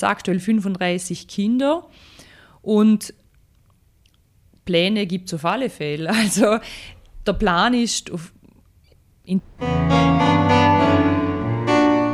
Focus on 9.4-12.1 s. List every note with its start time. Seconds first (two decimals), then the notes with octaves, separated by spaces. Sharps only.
9.61 E2 C#3 E3 B3
9.91 A#3 C#4
10.20 G2 E3 B3 D4
10.50 B3 D4
10.80 F#2 D3 C#4 E4
11.38 A#2
11.68 D4 F#4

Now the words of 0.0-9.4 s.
aktuell 35 Kinder. Und Pläne gibt es auf alle Fälle. Also der Plan ist, in